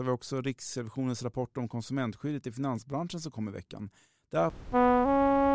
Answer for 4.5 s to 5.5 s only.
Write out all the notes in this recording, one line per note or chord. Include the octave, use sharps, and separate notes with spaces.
B3
C#4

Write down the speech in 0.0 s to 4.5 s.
vi också Riksrevisionens rapport om konsumentskyddet i finansbranschen som kom i veckan. Där